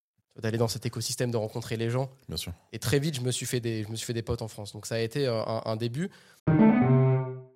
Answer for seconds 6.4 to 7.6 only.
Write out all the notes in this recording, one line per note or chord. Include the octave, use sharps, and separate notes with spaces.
D#3
A3
B3
C3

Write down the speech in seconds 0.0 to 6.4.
d'aller dans cet écosystème, de rencontrer les gens. Bien sûr. Et très vite, je me suis fait des, je me suis fait des potes en France. Donc ça a été euh, un, un début.